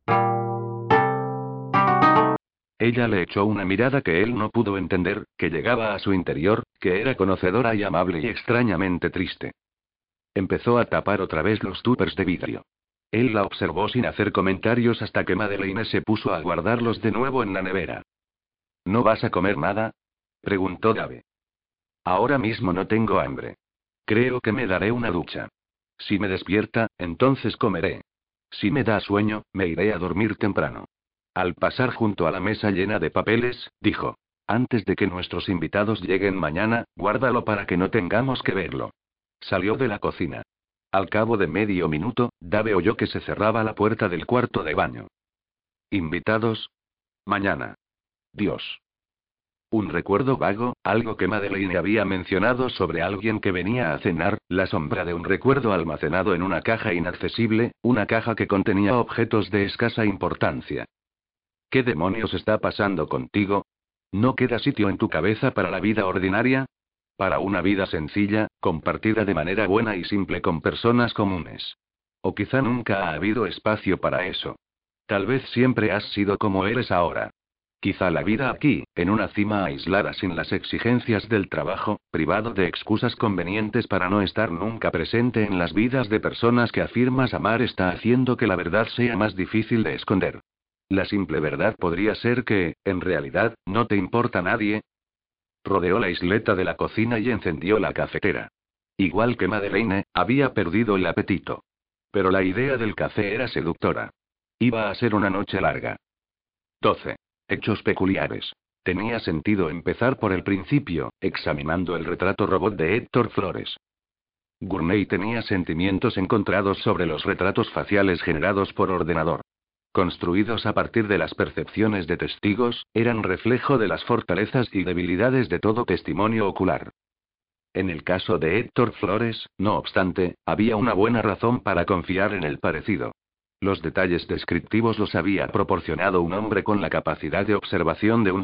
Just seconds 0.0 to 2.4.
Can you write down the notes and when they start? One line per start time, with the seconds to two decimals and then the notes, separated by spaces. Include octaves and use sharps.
0.08 A#2 G3
0.90 C3 G3 A4
1.74 C3 G3 G4
1.87 F#4
2.02 D#4
2.16 A3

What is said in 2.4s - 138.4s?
Ella le echó una mirada que él no pudo entender, que llegaba a su interior, que era conocedora y amable y extrañamente triste. Empezó a tapar otra vez los tupers de vidrio. Él la observó sin hacer comentarios hasta que Madeleine se puso a guardarlos de nuevo en la nevera. ¿No vas a comer nada? preguntó Dave. Ahora mismo no tengo hambre. Creo que me daré una ducha. Si me despierta, entonces comeré. Si me da sueño, me iré a dormir temprano. Al pasar junto a la mesa llena de papeles, dijo. Antes de que nuestros invitados lleguen mañana, guárdalo para que no tengamos que verlo. Salió de la cocina. Al cabo de medio minuto, Dave oyó que se cerraba la puerta del cuarto de baño. ¿Invitados? Mañana. Dios. Un recuerdo vago, algo que Madeleine había mencionado sobre alguien que venía a cenar, la sombra de un recuerdo almacenado en una caja inaccesible, una caja que contenía objetos de escasa importancia. ¿Qué demonios está pasando contigo? ¿No queda sitio en tu cabeza para la vida ordinaria? Para una vida sencilla, compartida de manera buena y simple con personas comunes. O quizá nunca ha habido espacio para eso. Tal vez siempre has sido como eres ahora. Quizá la vida aquí, en una cima aislada sin las exigencias del trabajo, privado de excusas convenientes para no estar nunca presente en las vidas de personas que afirmas amar, está haciendo que la verdad sea más difícil de esconder. La simple verdad podría ser que, en realidad, no te importa nadie. Rodeó la isleta de la cocina y encendió la cafetera. Igual que Madeleine, había perdido el apetito. Pero la idea del café era seductora. Iba a ser una noche larga. 12. Hechos peculiares. Tenía sentido empezar por el principio, examinando el retrato robot de Héctor Flores. Gourmet tenía sentimientos encontrados sobre los retratos faciales generados por ordenador construidos a partir de las percepciones de testigos, eran reflejo de las fortalezas y debilidades de todo testimonio ocular. En el caso de Héctor Flores, no obstante, había una buena razón para confiar en el parecido. Los detalles descriptivos los había proporcionado un hombre con la capacidad de observación de un